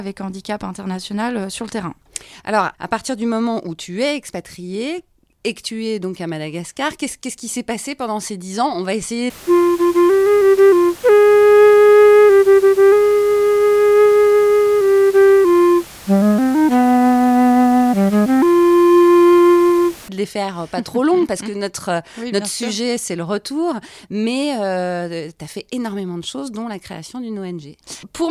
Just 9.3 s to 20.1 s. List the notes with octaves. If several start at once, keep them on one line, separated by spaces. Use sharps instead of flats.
F4
F4
F4
G4
G#4
G4
G4
F4
B4
G#4
G4
G4
G4
G4
G#4
G4
G4
F4
G3
G#3
C4
D#4
B3
G3
G#3
C4
F4